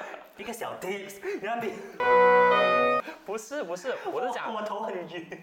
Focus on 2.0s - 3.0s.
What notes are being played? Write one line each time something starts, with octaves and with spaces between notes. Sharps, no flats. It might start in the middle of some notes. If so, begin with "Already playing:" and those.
Already playing: B2 B4
F#3
B2
C#3 D#5
B3